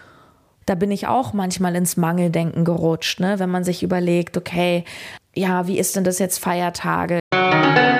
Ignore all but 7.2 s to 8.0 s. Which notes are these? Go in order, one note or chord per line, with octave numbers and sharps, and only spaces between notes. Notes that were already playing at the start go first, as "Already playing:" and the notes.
F#3
D#3
C#4
B3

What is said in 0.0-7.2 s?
da bin ich auch manchmal ins Mangeldenken gerutscht, ne? wenn man sich überlegt, okay, ja, wie ist denn das jetzt Feiertage?